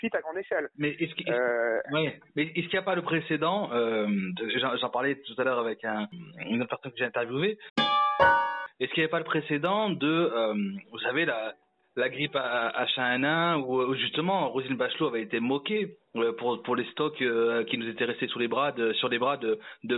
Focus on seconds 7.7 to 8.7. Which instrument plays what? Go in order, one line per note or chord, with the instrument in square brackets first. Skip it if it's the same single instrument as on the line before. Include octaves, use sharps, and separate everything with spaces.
[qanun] D5 G#5
[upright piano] C#5 A#5 F#6